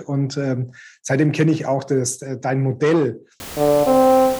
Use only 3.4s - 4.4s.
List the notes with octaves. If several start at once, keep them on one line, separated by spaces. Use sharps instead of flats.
D3
C4